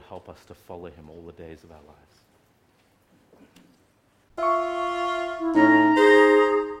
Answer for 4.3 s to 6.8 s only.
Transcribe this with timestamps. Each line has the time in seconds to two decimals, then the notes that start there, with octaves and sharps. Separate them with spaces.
4.38 F4 E5 C#6
5.40 E4
5.55 A2 C#4 D#4 A#5
5.97 G#4 C5